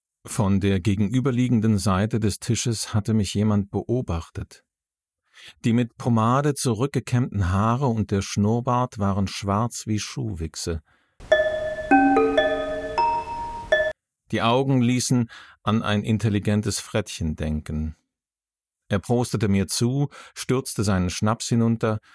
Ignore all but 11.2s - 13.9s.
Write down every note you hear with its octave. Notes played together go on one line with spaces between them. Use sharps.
D#5
C#4
A4
D#5
A#5
D#5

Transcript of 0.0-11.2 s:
Von der gegenüberliegenden Seite des Tisches hatte mich jemand beobachtet. Die mit Pomade zurückgekämmten Haare und der Schnurrbart waren schwarz wie Schuhwichse.